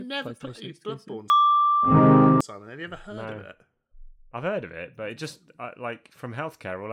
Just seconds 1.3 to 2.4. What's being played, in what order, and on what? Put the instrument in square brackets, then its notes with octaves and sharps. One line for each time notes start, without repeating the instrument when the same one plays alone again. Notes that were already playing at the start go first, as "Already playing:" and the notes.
Already playing: [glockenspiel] D6
[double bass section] C3 D#3 G#3 C4